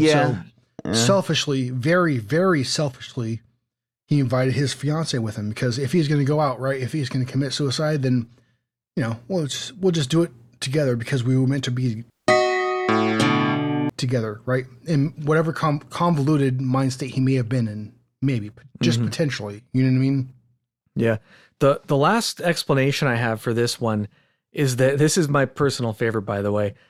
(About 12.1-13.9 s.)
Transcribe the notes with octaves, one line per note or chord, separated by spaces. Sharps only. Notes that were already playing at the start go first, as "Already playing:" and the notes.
F#4 D#5 B6
A2
B2 D3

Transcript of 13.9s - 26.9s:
together, right? In whatever com- convoluted mind state he may have been in, maybe just Mm-hmm. potentially. You know what I mean? Yeah. The the last explanation I have for this one is that this is my personal favorite by the way,